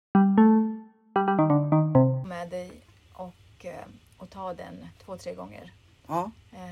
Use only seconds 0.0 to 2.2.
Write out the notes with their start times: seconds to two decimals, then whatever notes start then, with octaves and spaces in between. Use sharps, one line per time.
0.15 G3
0.38 A3
1.16 G3
1.28 G3
1.39 D#3
1.50 D3
1.72 D#3
1.95 C3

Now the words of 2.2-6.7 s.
med dig och, eh, och ta den två, tre gånger. Ja,